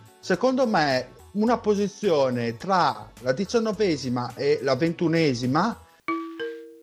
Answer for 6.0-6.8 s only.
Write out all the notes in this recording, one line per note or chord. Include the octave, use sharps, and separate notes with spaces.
E4
A#4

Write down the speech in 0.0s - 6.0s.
secondo me una posizione tra la diciannovesima e la ventunesima